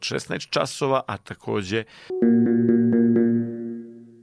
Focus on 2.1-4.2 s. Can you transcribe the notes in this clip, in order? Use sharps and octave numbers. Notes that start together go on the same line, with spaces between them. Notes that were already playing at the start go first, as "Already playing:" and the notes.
Already playing: F#4
A#2
A#2
A#2
A#2
A#2